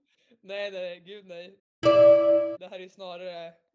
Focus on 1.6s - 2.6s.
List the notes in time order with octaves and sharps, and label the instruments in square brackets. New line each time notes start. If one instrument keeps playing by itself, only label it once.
[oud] E4 D5